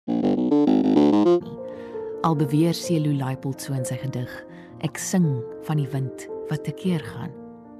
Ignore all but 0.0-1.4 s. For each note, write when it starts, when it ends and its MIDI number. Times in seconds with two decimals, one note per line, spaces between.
0.07 0.22 34
0.22 0.32 31
0.36 0.48 35
0.51 0.62 50
0.66 0.83 32
0.83 0.90 32
0.95 1.09 38
1.12 1.22 44
1.25 1.35 53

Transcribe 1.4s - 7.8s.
nie. Al beweer Celu Leipold so in sy gedig, ek sing van die wind wat te keer gaan.